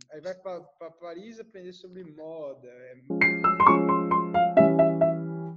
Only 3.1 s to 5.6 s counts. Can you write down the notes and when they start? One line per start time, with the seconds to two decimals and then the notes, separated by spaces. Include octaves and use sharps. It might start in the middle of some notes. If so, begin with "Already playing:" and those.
Already playing: F3 G#3 C#4
3.21 C7
3.44 E6
3.60 C6
3.66 F3 G#3 C#4 C#6
3.89 C6
4.11 C6
4.34 F5
4.56 E3 G3 C#4 E5
4.79 E5
5.01 E5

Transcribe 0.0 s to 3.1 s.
Aí vai para Paris aprender sobre moda, é,